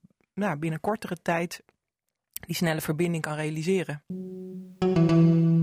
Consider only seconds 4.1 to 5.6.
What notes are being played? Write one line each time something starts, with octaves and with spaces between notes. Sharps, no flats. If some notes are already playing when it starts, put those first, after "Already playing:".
Already playing: F#3
F#3
E3
E3